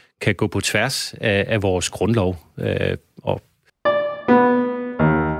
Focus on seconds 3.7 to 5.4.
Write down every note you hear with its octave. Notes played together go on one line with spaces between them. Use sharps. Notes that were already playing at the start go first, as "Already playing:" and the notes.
D5
B3
D#2